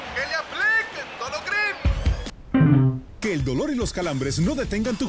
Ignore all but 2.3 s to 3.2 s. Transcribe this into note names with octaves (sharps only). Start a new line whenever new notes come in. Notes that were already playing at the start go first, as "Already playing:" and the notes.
C4
D#3
D4
C3